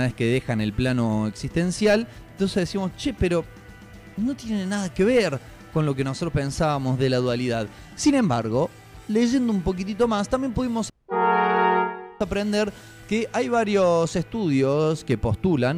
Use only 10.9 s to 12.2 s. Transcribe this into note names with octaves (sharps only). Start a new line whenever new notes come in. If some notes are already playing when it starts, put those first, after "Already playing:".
F#3 A3 F#4 G#4 A#4